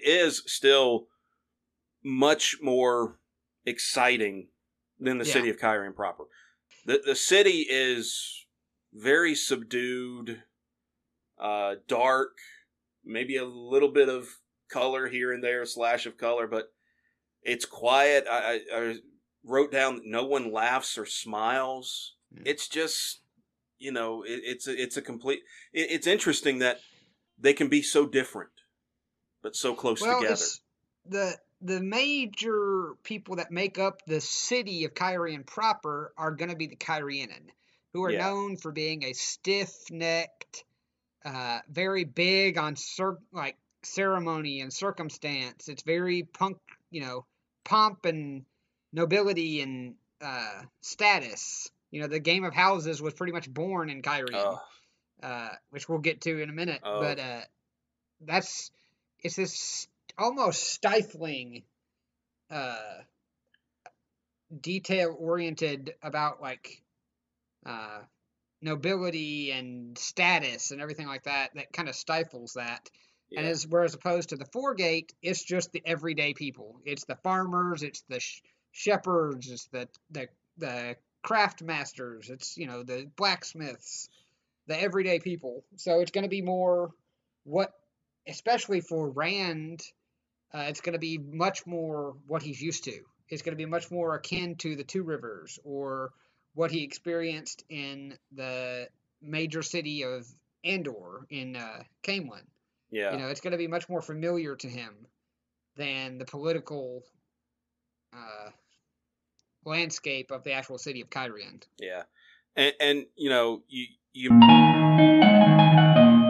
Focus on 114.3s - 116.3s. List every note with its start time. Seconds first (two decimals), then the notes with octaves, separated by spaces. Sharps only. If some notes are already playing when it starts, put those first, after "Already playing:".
Already playing: A#2
114.42 A#5
114.48 D#3 G#5
114.73 D#3
114.98 D#4
115.22 G#3 F#5
115.41 G#5
115.46 D#3
115.59 G#5
115.71 D#3
115.78 F#5
115.96 A#2 D#5